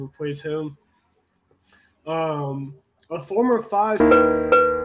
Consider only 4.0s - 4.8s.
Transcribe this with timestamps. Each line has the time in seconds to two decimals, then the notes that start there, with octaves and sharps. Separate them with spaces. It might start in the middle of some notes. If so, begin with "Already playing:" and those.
Already playing: D#2 D#3 A#3 E4
4.11 B4
4.52 B4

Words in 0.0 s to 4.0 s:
replace him. Um, a former five